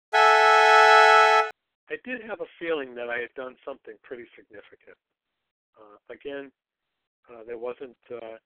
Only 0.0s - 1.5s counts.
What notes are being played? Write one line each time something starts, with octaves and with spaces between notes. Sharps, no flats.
A4 E5 F#5 G#5